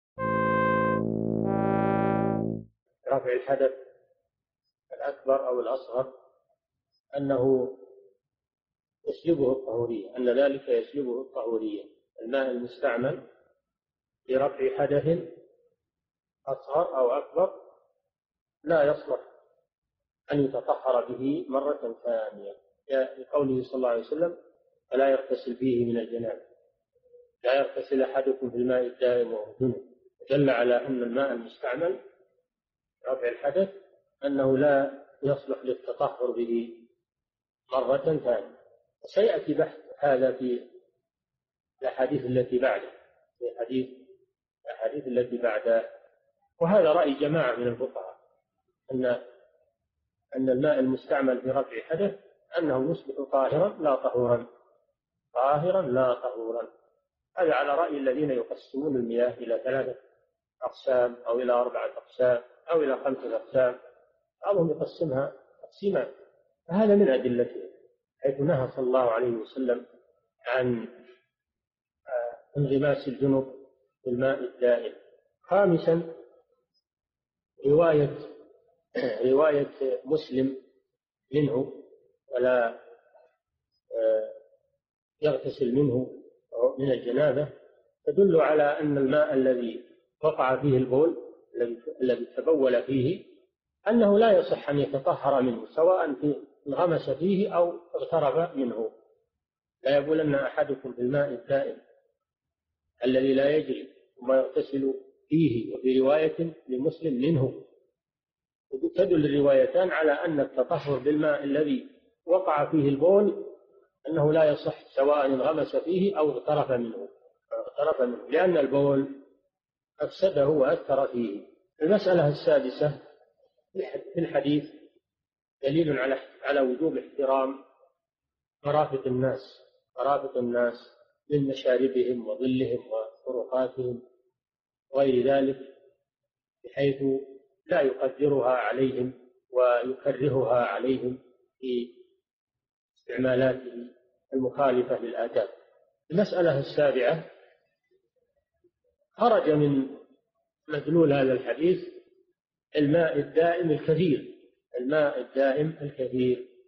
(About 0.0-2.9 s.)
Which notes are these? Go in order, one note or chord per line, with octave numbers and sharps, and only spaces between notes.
A1 C5
G3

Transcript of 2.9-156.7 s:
رفع الحدث الأكبر أو الأصغر أنه يسلبه الطهورية أن ذلك يسلبه الطهورية. الماء المستعمل لرفع حدث أصغر أو أكبر لا يصلح أن يتطهر به مرة ثانية. لقوله صلى الله عليه وسلم فلا يغتسل فيه من الجنابة لا يغتسل أحدكم في الماء الدائم وهو دل على أن الماء المستعمل رفع الحدث أنه لا يصلح للتطهر به مرة ثانية. وسيأتي بحث هذا في الأحاديث التي بعده. في حديث الأحاديث التي بعدها وهذا رأي جماعة من الفقهاء. أن أن الماء المستعمل في رفع حدث أنه يصبح طاهرا لا طهورا. طاهرا لا طهورا. هذا على رأي الذين يقسمون المياه إلى ثلاثة أقسام أو إلى أربعة أقسام أو إلى خمسة أقسام. بعضهم يقسمها تقسيما فهذا من أدلته. حيث نهى صلى الله عليه وسلم عن انغماس الجنوب في الماء الدائم. خامسا رواية رواية مسلم منه ولا آه، يغتسل منه من الجنابة تدل على أن الماء الذي وقع فيه البول الذي تبول فيه أنه لا يصح أن يتطهر منه سواء في انغمس فيه أو اغترب منه. لا يبولن أحدكم بالماء الدائم. الذي لا يجري ثم يغتسل فيه وفي رواية لمسلم منه. تدل الروايتان على أن التطهر بالماء الذي وقع فيه البول أنه لا يصح سواء انغمس فيه أو اغترف منه اغترف منه لأن البول أفسده وأثر فيه. المسألة السادسة في الحديث دليل على على وجوب احترام مرافق الناس مرافق الناس. من مشاربهم وظلهم وطرقاتهم وغير ذلك بحيث لا يقدرها عليهم ويكرهها عليهم في استعمالاته المخالفة للآداب. المسألة السابعة خرج من مدلول هذا الحديث الماء الدائم الكثير الماء الدائم الكثير